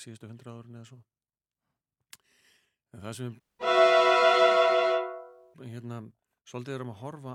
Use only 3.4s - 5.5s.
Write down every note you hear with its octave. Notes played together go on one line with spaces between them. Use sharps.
F#4 B4 E5 F5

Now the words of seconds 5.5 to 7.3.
hérna svolítið erum að horfa